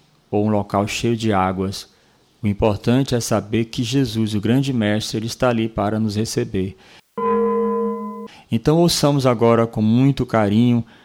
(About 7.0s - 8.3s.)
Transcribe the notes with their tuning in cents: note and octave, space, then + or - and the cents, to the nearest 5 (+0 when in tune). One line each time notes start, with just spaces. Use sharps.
G#3 +20 A#4 -10 B5 +40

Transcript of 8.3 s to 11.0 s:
Então, ouçamos agora com muito carinho